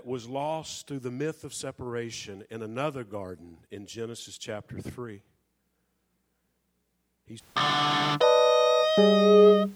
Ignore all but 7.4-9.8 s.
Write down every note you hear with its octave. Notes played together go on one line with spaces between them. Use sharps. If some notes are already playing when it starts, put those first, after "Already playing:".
C2 D3
B4 D5 D#5 A5
G3 G#4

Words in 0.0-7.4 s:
was lost through the myth of separation in another garden in Genesis chapter 3. He's